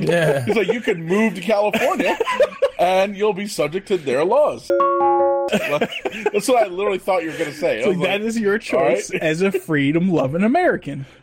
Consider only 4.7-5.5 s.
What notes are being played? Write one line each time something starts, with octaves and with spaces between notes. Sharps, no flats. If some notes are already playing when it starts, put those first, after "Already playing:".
Already playing: F4 C#5
C#6
G#5
C#5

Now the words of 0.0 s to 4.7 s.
yeah. He's like you can move to California, and you'll be subject to their laws.